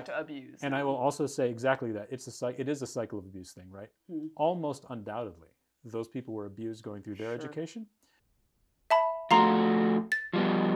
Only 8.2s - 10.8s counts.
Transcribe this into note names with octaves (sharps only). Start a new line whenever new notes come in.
E5 A5 B5
F3 A3 F#4 F5 A#5 C6
A6
F3 G3 B3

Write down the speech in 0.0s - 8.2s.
to abuse. And I will also say exactly that it's a it is a cycle of abuse thing, right? Hmm. Almost undoubtedly, those people were abused going through their Sure. education,